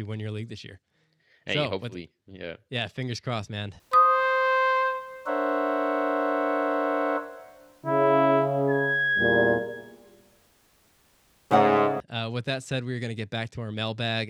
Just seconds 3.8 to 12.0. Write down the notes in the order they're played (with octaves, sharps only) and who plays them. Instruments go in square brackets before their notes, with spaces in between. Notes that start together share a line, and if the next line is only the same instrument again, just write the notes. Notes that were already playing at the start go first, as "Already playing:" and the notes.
[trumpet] C5 [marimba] D#6
[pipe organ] D4 A#4 C5 C#5 E5 F#5
[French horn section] C#3 [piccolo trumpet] E4
[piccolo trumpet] G#6
[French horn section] E2 A#2 G3
[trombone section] G#2 [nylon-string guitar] C#3 A3 F#5